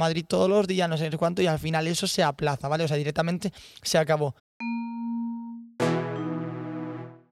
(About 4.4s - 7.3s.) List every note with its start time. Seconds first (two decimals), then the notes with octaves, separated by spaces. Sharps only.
4.60 A#3
5.80 B2 E3 G#4
6.16 D#4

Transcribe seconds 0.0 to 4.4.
Madrid todos los días, no sé cuánto, y al final eso se aplaza, ¿vale? O sea, directamente se acabó.